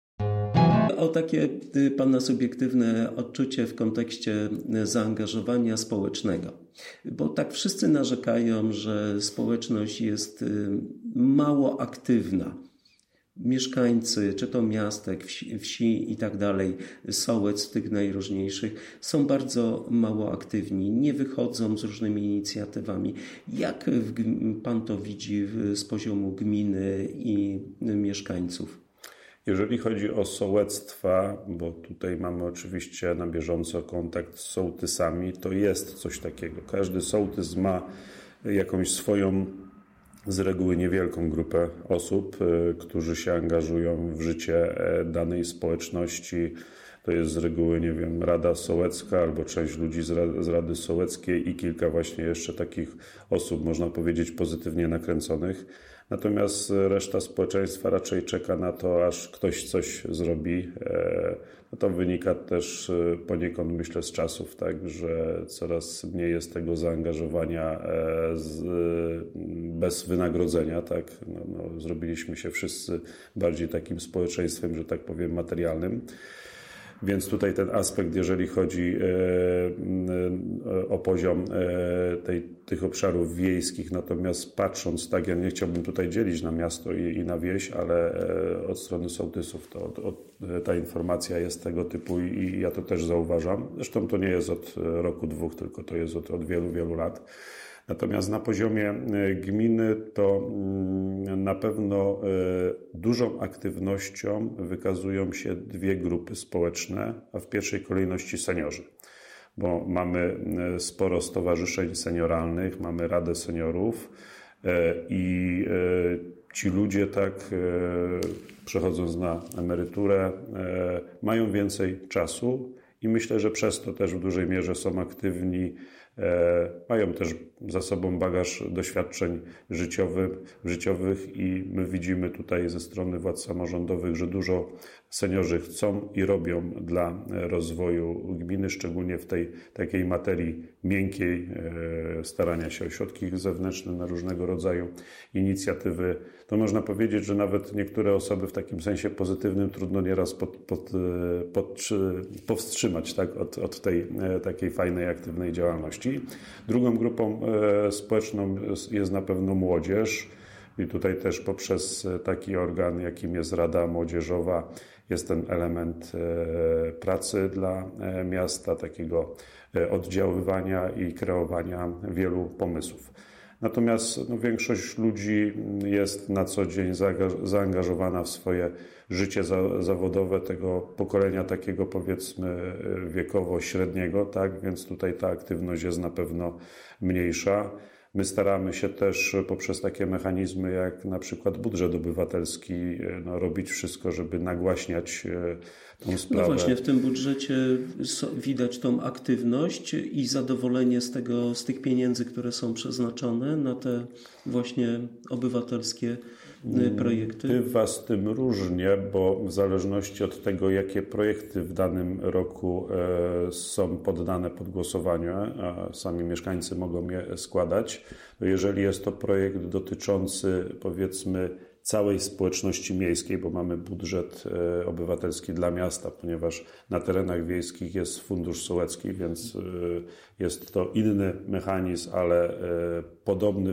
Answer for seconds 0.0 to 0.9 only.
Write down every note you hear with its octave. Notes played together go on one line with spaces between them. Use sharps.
G#2
C3 E3 F#3 F5 G#5
G#3 A3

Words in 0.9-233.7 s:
o takie Pana subiektywne odczucie w kontekście zaangażowania społecznego, bo tak wszyscy narzekają, że społeczność jest y, mało aktywna mieszkańcy, czy to miastek, wsi, wsi i tak dalej, sołec tych najróżniejszych, są bardzo mało aktywni, nie wychodzą z różnymi inicjatywami. Jak pan to widzi z poziomu gminy i mieszkańców? Jeżeli chodzi o sołectwa, bo tutaj mamy oczywiście na bieżąco kontakt z sołtysami, to jest coś takiego. Każdy sołtys ma jakąś swoją z reguły niewielką grupę osób, e, którzy się angażują w życie e, danej społeczności. To jest z reguły, nie wiem, Rada Sołecka albo część ludzi z Rady Sołeckiej i kilka właśnie jeszcze takich osób, można powiedzieć, pozytywnie nakręconych. Natomiast reszta społeczeństwa raczej czeka na to, aż ktoś coś zrobi. E, no to wynika też e, poniekąd, myślę, z czasów, tak, że coraz mniej jest tego zaangażowania e, z, bez wynagrodzenia, tak. No, no, zrobiliśmy się wszyscy bardziej takim społeczeństwem, że tak powiem, materialnym. Więc tutaj ten aspekt, jeżeli chodzi e, e, o poziom e, tej, tych obszarów wiejskich, natomiast patrząc tak, ja nie chciałbym tutaj dzielić na miasto i, i na wieś, ale od strony sołtysów to od, od, ta informacja jest tego typu i, i ja to też zauważam. Zresztą to nie jest od roku, dwóch, tylko to jest od, od wielu, wielu lat Natomiast na poziomie gminy to mm, na pewno dużą aktywnością wykazują się dwie grupy społeczne, a w pierwszej kolejności seniorzy. Bo mamy sporo stowarzyszeń senioralnych, mamy Radę Seniorów i ci ludzie tak przechodząc na emeryturę mają więcej czasu i myślę, że przez to też w dużej mierze są aktywni, e, mają też za sobą bagaż doświadczeń życiowych, i my widzimy tutaj ze strony władz samorządowych, że dużo seniorzy chcą i robią dla rozwoju gminy, szczególnie w tej takiej materii miękkiej, e, starania się o środki zewnętrzne na różnego rodzaju inicjatywy. To można powiedzieć, że nawet niektóre osoby w takim sensie pozytywnym trudno nieraz pod, pod, e, pod, powstrzymać tak, od, od tej e, takiej fajnej, aktywnej działalności. Drugą grupą społeczną jest na pewno młodzież. I tutaj też poprzez taki organ, jakim jest Rada Młodzieżowa, jest ten element e, pracy dla e, miasta, takiego e, oddziaływania i kreowania wielu pomysłów. Natomiast no, większość ludzi jest na co dzień zaangażowana w swoje życie zawodowe tego pokolenia takiego powiedzmy wiekowo średniego, tak? Więc tutaj ta aktywność jest na pewno mniejsza. My staramy się też poprzez takie mechanizmy jak na przykład budżet obywatelski e, no, robić wszystko, żeby nagłaśniać e, tą no sprawę. No właśnie, w tym budżecie widać tą aktywność i zadowolenie z, tego, z tych pieniędzy, które są przeznaczone na te właśnie obywatelskie e, projekty. Bywa z tym różnie, bo w zależności od tego, jakie projekty w danym roku są poddane pod głosowanie, a sami mieszkańcy mogą je składać, jeżeli jest to projekt dotyczący, powiedzmy, całej społeczności miejskiej, bo mamy budżet e, obywatelski dla miasta, ponieważ na terenach wiejskich jest fundusz sołecki, więc e, jest to inny mechanizm, ale e, podobny